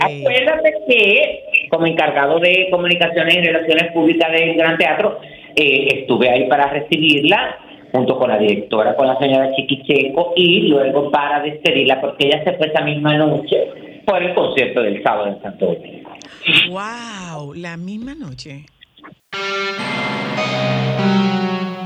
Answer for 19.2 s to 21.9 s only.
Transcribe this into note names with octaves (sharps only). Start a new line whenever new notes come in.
G3
C#2 B2 C7
C2 D#5 F#5
F#3 G3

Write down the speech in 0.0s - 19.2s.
Acuérdate que como encargado de comunicaciones y relaciones públicas del Gran Teatro, eh, estuve ahí para recibirla junto con la directora, con la señora Chiquicheco, y luego para despedirla, porque ella se fue esa misma noche por el concierto del sábado en Santo Domingo. Wow, la misma noche.